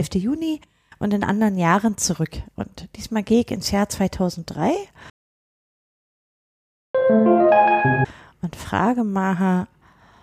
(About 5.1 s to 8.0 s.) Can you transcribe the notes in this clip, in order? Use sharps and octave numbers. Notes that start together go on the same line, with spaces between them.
C5
A3
F4
D#5
G#5
G#5
C3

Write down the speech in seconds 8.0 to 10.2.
und frage Maha,